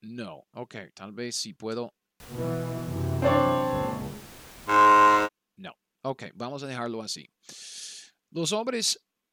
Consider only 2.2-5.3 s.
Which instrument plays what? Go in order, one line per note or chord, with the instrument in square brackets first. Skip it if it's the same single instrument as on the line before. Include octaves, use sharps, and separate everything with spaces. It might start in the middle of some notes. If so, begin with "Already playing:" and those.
[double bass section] B2 E3
F#2 C3 E3
[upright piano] C4 D4 C#5
[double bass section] C#2 A#2
[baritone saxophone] G#2 [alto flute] C6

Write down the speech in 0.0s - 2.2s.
No. Ok, tal vez si puedo.